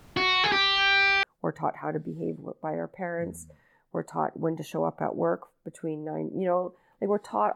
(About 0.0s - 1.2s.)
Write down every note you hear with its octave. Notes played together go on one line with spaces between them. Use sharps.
F#4
G#4
G4